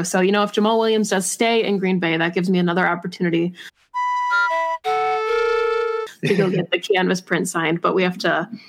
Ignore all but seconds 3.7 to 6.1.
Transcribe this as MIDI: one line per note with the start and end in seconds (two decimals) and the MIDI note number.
3.94 4.75 83
4.31 4.48 89
4.50 4.73 76
4.85 6.04 69
4.85 5.15 78
5.27 5.99 70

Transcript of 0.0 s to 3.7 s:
So, you know, if Jamaal Williams does stay in Green Bay, that gives me another opportunity